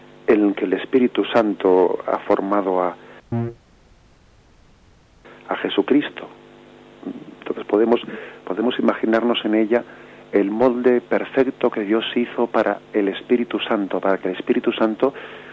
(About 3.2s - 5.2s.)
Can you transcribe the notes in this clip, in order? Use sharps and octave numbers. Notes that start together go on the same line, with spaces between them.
A#2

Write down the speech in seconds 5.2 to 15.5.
a Jesucristo entonces podemos podemos imaginarnos en ella el molde perfecto que Dios hizo para el Espíritu Santo para que el Espíritu Santo